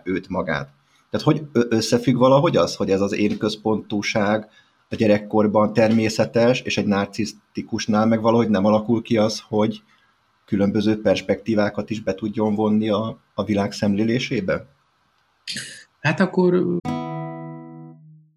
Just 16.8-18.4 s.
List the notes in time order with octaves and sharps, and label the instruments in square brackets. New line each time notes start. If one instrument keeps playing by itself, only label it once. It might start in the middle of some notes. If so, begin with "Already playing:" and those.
[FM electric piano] D#3 [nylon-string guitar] B3 E4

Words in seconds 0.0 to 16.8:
őt magát. Tehát hogy összefügg valahogy az, hogy ez az én központúság a gyerekkorban természetes, és egy narcisztikusnál meg valahogy nem alakul ki az, hogy különböző perspektívákat is be tudjon vonni a, a világ szemlélésébe? Hát akkor,